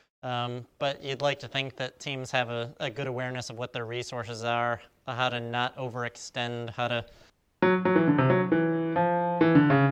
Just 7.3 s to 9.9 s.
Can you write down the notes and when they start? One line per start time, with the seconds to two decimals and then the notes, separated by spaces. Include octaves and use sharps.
7.62 F#3
7.85 F#3
7.96 E3
8.07 D3
8.18 C3
8.30 F#3
8.52 E3
8.96 F3
9.41 E3
9.55 D3
9.70 C#3